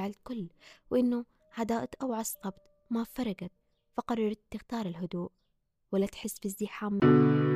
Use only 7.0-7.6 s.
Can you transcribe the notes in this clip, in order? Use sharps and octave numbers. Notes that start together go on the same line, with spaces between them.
B2 D3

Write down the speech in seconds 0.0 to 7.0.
على الكل وإنه عداءت أو عصبت ما فرقت فقررت تختار الهدوء. ولا تحس في ازدحام